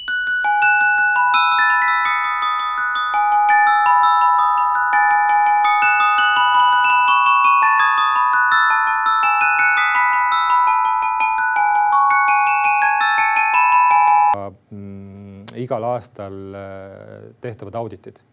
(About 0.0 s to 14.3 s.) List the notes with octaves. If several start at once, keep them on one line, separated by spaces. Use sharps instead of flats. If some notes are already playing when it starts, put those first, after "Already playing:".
Already playing: F#7
F#6
F#6
G#5
F#6 E7
F#6
F#6
B5
E6 D#7
E6
A6
B5
B6
E6
D#6 C#7
D#6
D#6
D#6
F#6
D#6
G#5
G#5
G#5 A6
E6
B5
E6
B5
D#6
B5
F#6
G#5 A6
G#5
G#5
G#5
D#6 C#7
F#6 E7
D#6
F#6 F#7
B5 F#7
B5
F#7
F#6
E7
B5
C#6 E7
C#6 E7
C#6 D#7
A5 A6
D#6 G#6
D#6
B5
F#6
E6 A6
A5
A5
E6
G#5 E7
F#6 D#7
F#6 C#7
D#6 B6
B5 B6
B5
E6
B5
A5
A5
A5
A5
F#6
G#5
G#5
C#6
F#6 C#7
G#5 D#7
G#5 E7
G#5 D#7
A5 G#6
E6 A6
A5 C#7
A5 D#7
B5 E7
B5
G#5
G#5